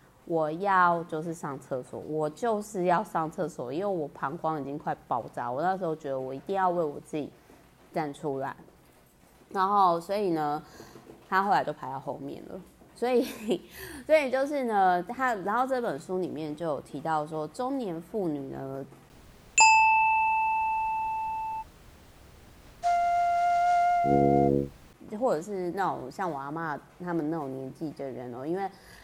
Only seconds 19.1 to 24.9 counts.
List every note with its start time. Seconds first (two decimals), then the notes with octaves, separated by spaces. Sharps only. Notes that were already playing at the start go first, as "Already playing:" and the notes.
19.58 A5 E7
22.84 F5
24.05 C#2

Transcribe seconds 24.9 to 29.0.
或者是那种像我阿妈他们那种年纪的人哦，因为